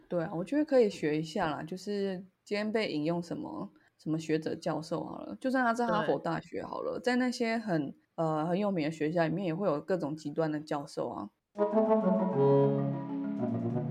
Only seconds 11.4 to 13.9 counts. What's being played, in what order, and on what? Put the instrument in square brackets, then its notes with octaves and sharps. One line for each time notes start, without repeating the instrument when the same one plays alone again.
[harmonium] G#3 [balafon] E4
[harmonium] A3 [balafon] B3
[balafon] G#3 [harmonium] A3
[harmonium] F#3 [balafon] G#3
[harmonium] F#3 [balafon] E4
[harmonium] C#3 [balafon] B3
[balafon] C#4
G#3
F3
E4
C#4
G#3
[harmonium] B2 [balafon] A#3
[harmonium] A#2
[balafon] F3
[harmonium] A#2
[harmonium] B2 [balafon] D3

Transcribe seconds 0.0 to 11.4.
对啊，我觉得可以学一下啦。就是今天被引用什么什么学者教授好了，就算他在哈佛大学好了，在那些很呃很有名的学校里面，也会有各种极端的教授啊。